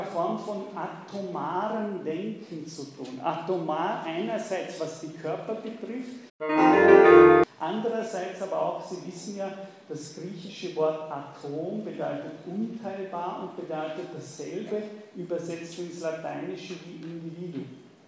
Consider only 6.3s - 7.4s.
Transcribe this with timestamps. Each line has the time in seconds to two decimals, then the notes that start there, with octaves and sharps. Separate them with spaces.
6.40 D#3
6.48 D#4
6.56 F2
6.72 G3 F4
6.87 F2 G4
7.04 D#3 F4
7.20 F4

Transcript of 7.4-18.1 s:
andererseits aber auch, Sie wissen ja, das griechische Wort Atom bedeutet unteilbar und bedeutet dasselbe, übersetzt ins Lateinische wie Individuum.